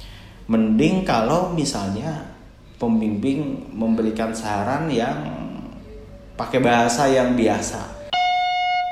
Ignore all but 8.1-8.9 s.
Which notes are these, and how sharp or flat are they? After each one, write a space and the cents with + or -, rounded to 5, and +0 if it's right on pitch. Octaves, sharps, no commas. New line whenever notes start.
F#5 -40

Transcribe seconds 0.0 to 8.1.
Mending kalau misalnya pembimbing memberikan saran yang pakai bahasa yang biasa.